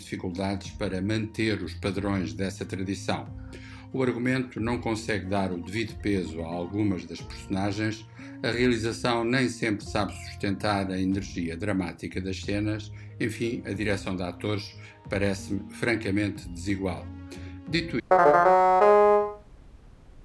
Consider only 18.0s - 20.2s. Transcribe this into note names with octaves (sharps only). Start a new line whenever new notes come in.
F#3
F3
D3
F3
F#3
G#3